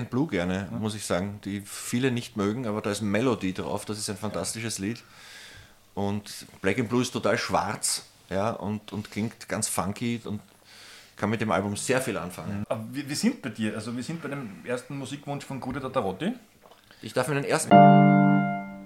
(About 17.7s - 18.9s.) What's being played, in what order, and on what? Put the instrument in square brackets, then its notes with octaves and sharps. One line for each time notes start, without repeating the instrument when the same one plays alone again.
[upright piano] D3 G3 D4 F5